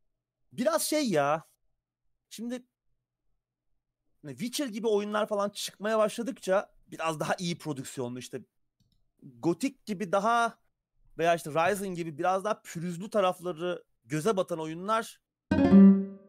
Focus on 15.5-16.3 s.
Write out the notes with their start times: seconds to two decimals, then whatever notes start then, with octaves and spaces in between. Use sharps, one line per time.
15.51 D#4
15.58 C#4
15.64 F4
15.71 G3